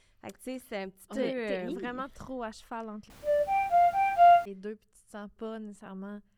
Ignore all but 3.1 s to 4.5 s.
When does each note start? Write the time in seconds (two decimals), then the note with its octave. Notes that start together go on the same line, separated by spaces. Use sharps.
3.23 D5
3.47 G5
3.69 F5
3.93 G5
4.16 F5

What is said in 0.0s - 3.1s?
fait que tu sais c'est un petit peu t'es euh, vraiment trop à cheval entre